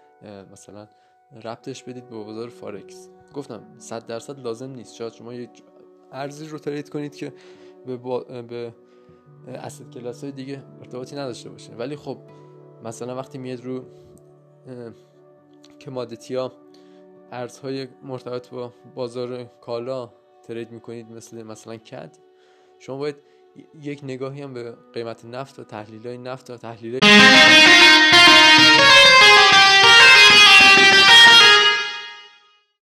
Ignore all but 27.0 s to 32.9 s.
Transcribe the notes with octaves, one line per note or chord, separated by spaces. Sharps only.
G#3
C4
D#4
D#4
F4
D#4
F4
D#4
A#4
C#5
C5
C5
G#4
G4
G4
A#4
C5
G#4
G#4
G4
G4
G4
G4
A#4
A#4
G#4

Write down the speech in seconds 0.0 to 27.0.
مثلا ربطش بدید به بازار فارکس گفتم 100 درصد لازم نیست. شاید شما یک ارزی رو ترید کنید که به, با... به اسید کلاس های دیگه ارتباطی نداشته باشه. ولی خب مثلا وقتی میاد رو کمادیتی ها ارزهای مرتبط با بازار کالا ترید می‌کنید مثل مثلا کد شما باید یک نگاهی هم به قیمت نفت و تحلیل های نفت و تحلیل